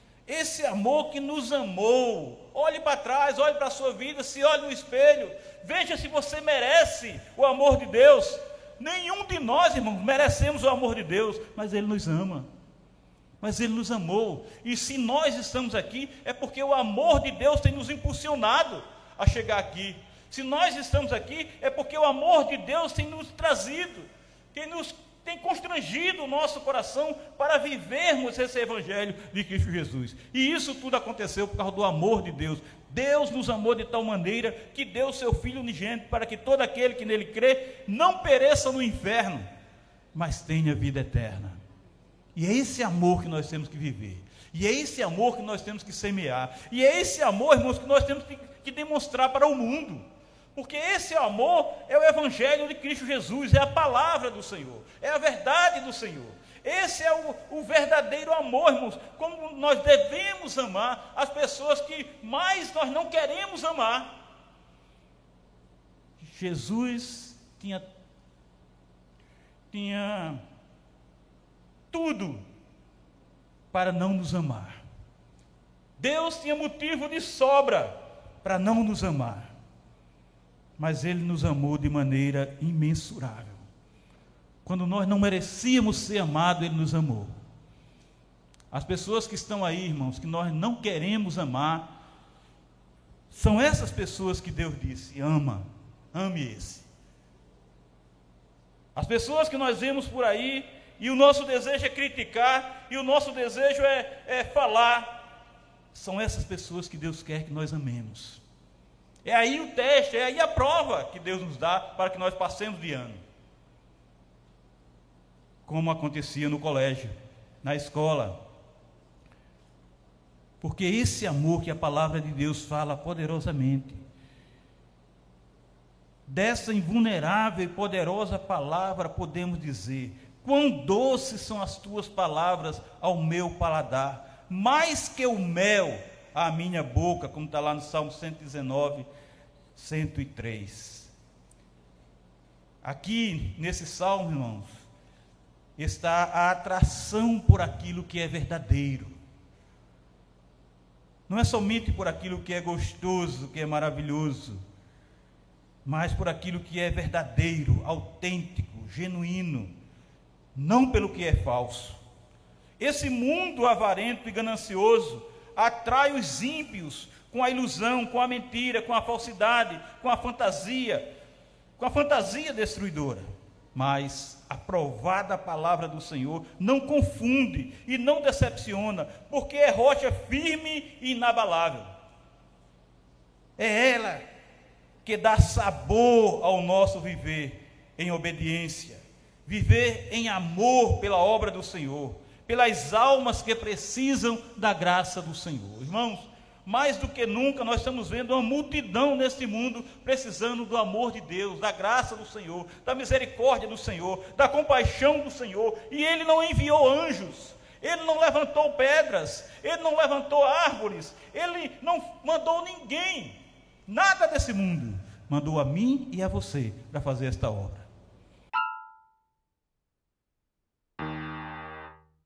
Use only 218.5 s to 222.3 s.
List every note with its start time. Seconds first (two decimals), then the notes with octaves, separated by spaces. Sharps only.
218.53 A5 B5 E6 F6 E7 F7
220.99 D#2 D#3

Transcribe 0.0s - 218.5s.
Esse amor que nos amou. Olhe para trás, olhe para a sua vida, se olhe no espelho, veja se você merece o amor de Deus. Nenhum de nós, irmãos, merecemos o amor de Deus, mas Ele nos ama. Mas Ele nos amou. E se nós estamos aqui, é porque o amor de Deus tem nos impulsionado a chegar aqui. Se nós estamos aqui, é porque o amor de Deus tem nos trazido, tem nos tem constrangido o nosso coração para vivermos esse evangelho de Cristo Jesus. E isso tudo aconteceu por causa do amor de Deus. Deus nos amou de tal maneira que deu seu Filho unigênito para que todo aquele que nele crê não pereça no inferno, mas tenha vida eterna. E é esse amor que nós temos que viver. E é esse amor que nós temos que semear. E é esse amor, irmãos, que nós temos que, que demonstrar para o mundo. Porque esse amor é o Evangelho de Cristo Jesus, é a palavra do Senhor, é a verdade do Senhor. Esse é o, o, verdadeiro amor, irmãos. Como nós devemos amar as pessoas que mais nós não queremos amar. Jesus tinha, tinha tudo para não nos amar. Deus tinha motivo de sobra para não nos amar mas Ele nos amou de maneira imensurável. Quando nós não merecíamos ser amados, Ele nos amou. As pessoas que estão aí, irmãos, que nós não queremos amar, são essas pessoas que Deus disse: ama, ame esse. As pessoas que nós vemos por aí, e o nosso desejo é criticar, e o nosso desejo é, é falar, são essas pessoas que Deus quer que nós amemos. É aí o teste, é aí a prova que Deus nos dá para que nós passemos de ano. como acontecia no colégio, na escola. Porque esse amor que a palavra de Deus fala poderosamente, dessa invulnerável e poderosa palavra, podemos dizer: Quão doces são as tuas palavras ao meu paladar, mais que o mel à minha boca, como está lá no Salmo 119, 103. Aqui, nesse salmo, irmãos, está a atração por aquilo que é verdadeiro. Não é somente por aquilo que é gostoso, que é maravilhoso, mas por aquilo que é verdadeiro, autêntico, genuíno, não pelo que é falso. Esse mundo avarento e ganancioso atrai os ímpios com a ilusão, com a mentira, com a falsidade, com a fantasia, com a fantasia destruidora. Mas a provada palavra do Senhor não confunde e não decepciona, porque é rocha firme e inabalável. É ela que dá sabor ao nosso viver em obediência, viver em amor pela obra do Senhor, pelas almas que precisam da graça do Senhor. Irmãos, mais do que nunca nós estamos vendo uma multidão neste mundo precisando do amor de Deus, da graça do Senhor, da misericórdia do Senhor, da compaixão do Senhor, e Ele não enviou anjos, Ele não levantou pedras, Ele não levantou árvores, Ele não mandou ninguém, nada desse mundo, mandou a mim e a você para fazer esta obra.